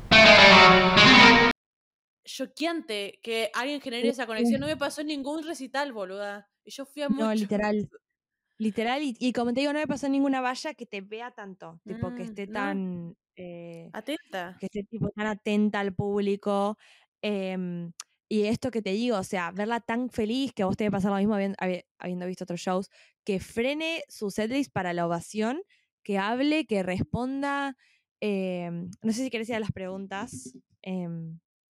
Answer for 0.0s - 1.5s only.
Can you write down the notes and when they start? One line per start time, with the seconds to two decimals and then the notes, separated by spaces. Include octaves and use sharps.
0.12 A3
0.25 G#3
0.38 G3
0.50 F#3
0.97 G#3
1.06 C4
1.14 B3
1.21 A#3